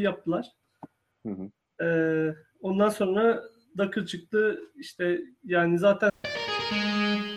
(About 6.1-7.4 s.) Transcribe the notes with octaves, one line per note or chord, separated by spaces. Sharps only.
D5
A#4
G#4
A#4
G#3